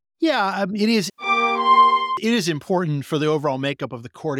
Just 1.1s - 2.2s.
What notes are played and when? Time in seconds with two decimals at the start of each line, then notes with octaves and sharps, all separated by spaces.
1.22 A#3 G4 D6
1.60 C6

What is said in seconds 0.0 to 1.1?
Yeah, um, it is.